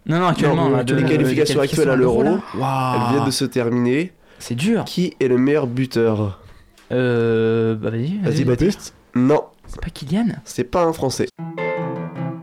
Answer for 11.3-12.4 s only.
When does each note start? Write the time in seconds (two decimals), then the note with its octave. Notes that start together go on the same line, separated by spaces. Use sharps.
11.39 E3
11.58 E2 A4 C5
11.77 C3 E3
11.96 E2
12.15 C3 E3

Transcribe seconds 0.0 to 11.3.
Non, non, actuellement, Non, là, de- les qualifications les actuelles à l'Euro. là. Elles viennent de se terminer. C'est dur. Qui est le meilleur buteur? Euh. Bah, vas-y. Vas-y. Baptiste. Non, C'est pas Kylian? C'est pas un Français.